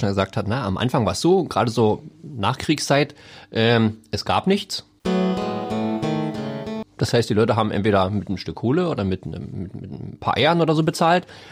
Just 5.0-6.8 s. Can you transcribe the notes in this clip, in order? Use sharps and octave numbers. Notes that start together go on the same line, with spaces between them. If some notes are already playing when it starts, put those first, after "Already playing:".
A2 F#3 A3 B3
A2 G#3
A2 E3 A3
D#3 A3
C#3 G#3 A3
A3